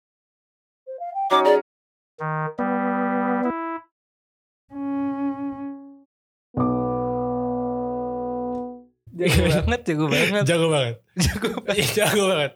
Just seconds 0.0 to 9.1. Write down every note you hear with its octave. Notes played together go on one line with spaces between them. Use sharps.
C5
F5
G5
F#3 C#4 D#4 C#5 D6
G#4 D5 A#5
D#3
G3 B3
E4
C#4
B1 B3 D6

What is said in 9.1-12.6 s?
jago banget, jago banget. Jago banget. Jago banget. Jago banget.